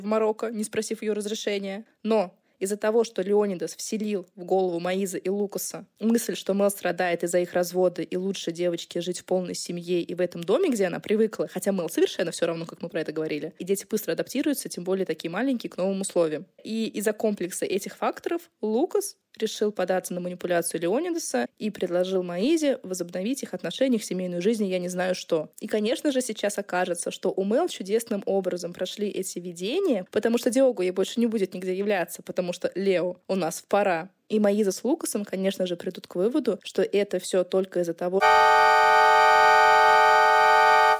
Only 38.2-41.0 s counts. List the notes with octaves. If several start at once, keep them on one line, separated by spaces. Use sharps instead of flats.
A4 D#5 F#5 G5 D6